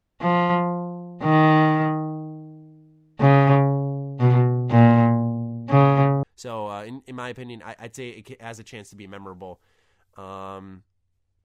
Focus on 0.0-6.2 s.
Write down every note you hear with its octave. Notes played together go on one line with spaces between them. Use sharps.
F3
D#3
C#3
B2
A#2
C#3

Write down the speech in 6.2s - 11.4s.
So, uh, in, in my opinion, I, would say it has a chance to be memorable. Um,